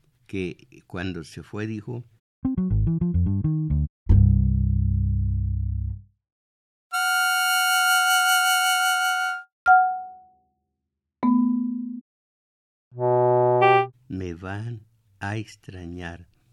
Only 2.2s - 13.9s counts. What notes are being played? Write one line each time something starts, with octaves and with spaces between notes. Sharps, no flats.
C4
F#3
G#1
E3
F3
F2
G2
D#3
D2
C2 G2
F#5 F6
F#5 F6
A3 B3
B2
G4